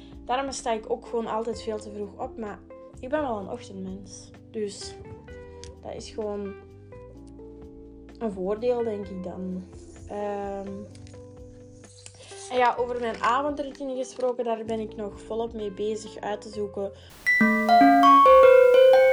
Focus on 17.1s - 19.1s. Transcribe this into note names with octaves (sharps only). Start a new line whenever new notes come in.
B6
A3
F5
C#4
C#6
C5
B4
C5
G5